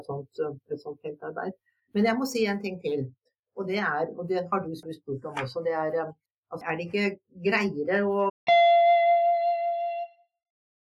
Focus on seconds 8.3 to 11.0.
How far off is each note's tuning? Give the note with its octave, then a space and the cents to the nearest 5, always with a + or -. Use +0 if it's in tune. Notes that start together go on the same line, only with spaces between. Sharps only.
F5 -30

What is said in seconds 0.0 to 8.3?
et sånt, et sånt feltarbeid. Men jeg må si en ting til. Og det er, og det har du spurt om også, det er eh, altså er det ikke greiere å,